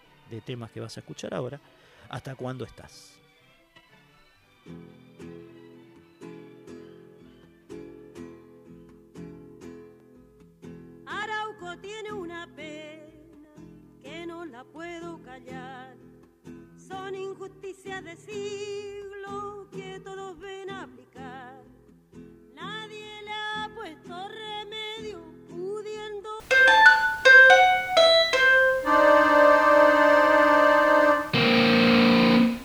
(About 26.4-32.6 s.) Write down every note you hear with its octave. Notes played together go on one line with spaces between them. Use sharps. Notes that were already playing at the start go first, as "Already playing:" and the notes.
C5
A5
F#6
C5
F#5
E5
C5
D4 D#4 C5 D5
A#3 C4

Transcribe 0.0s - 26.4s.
de temas que vas a escuchar ahora. ¿Hasta cuándo estás? Arauco tiene una pena que no la puedo callar. Son injusticias de siglo que todos ven aplicar. Nadie le ha puesto remedio,